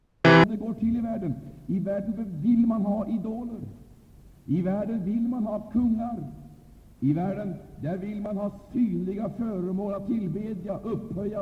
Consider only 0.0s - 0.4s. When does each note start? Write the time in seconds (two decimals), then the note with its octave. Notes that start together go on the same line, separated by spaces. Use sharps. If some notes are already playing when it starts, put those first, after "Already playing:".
0.24 C3 E3